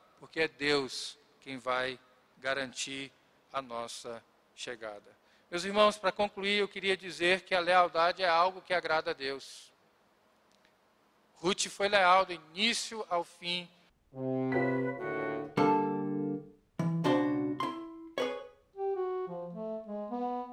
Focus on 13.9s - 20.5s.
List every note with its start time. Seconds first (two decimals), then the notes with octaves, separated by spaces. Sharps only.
14.13 C3
14.52 F4 B4 C#5 B6
14.98 D#2 A2 D3 F#4
15.57 D3 G3 A#3 D4 A4
16.79 E3
17.04 C#2 B2 D4 F#4 C5 C6
17.60 E4 C6
18.18 G#4 B4 C#5
18.76 G4
18.96 F#4
19.28 F3
19.53 A3
19.87 G#3
20.11 B3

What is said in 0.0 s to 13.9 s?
porque é Deus quem vai garantir a nossa chegada. Meus irmãos, para concluir, eu queria dizer que a lealdade é algo que agrada a Deus. Ruth foi leal do início ao fim